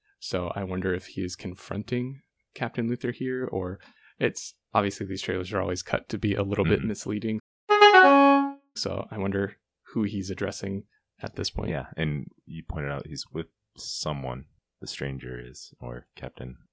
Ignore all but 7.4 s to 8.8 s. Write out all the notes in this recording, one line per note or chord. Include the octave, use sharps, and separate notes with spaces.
G#4
G#4
F#4
C#4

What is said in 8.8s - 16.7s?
So I wonder who he's addressing at this point. Yeah, and you pointed out he's with someone. The stranger is, or Captain.